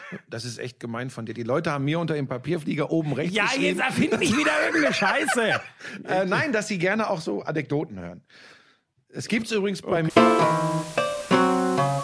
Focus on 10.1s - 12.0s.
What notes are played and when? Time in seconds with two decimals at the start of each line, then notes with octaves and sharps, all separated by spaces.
10.17 A#3 E4 F4 A4 C5 E5
10.39 D#3 E3
10.98 C5 D5
11.31 F#3 C4 F#4
11.78 C#3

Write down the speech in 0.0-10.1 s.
Das ist echt gemein von dir. Die Leute haben mir unter dem Papierflieger oben rechts Ja, jetzt erfind nicht wieder irgendeine Scheiße. äh, nein, dass sie gerne auch so Anekdoten hören. Es gibt's übrigens bei Okay.